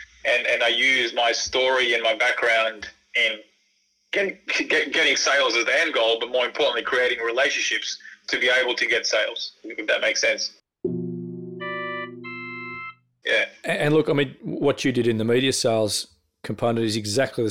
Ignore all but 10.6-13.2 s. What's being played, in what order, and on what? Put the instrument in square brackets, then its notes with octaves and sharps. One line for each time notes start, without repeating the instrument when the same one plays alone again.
[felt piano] B2 F3
[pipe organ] D5 B5
C6 E6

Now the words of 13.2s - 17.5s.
Yeah. And look, I mean, what you did in the media sales component is exactly the